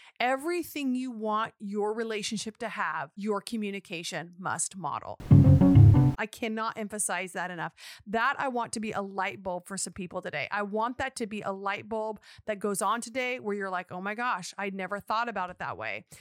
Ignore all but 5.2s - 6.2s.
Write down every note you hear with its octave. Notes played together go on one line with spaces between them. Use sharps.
G2 C#3 F3
F#2 C#3 C4
F#3 C#4
E1 G#2 C#3
C3 B3 D4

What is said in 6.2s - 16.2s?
I cannot emphasize that enough. That I want to be a light bulb for some people today. I want that to be a light bulb that goes on today where you're like, oh my gosh, I never thought about it that way.